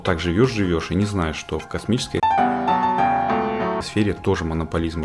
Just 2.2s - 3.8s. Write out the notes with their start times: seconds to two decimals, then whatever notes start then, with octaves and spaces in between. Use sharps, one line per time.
2.23 A5
2.31 G5
2.38 E2 C#3 G3 F#5
2.68 B1 B2 F#3 A5
2.83 A5
2.98 E1 E2 C#3 G5
3.28 C#2 B2 A3
3.60 A2 F#3 A3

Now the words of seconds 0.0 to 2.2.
так живешь-живешь и не знаешь, что в космической